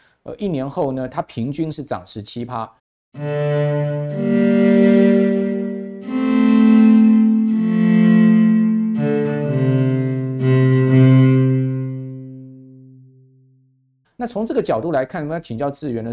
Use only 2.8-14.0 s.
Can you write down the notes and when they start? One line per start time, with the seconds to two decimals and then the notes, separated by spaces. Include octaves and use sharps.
3.17 D3
4.14 G3 A#3
6.06 A3 C4
7.51 F3 A3
8.96 D3
9.45 C3
10.40 C3
10.89 C3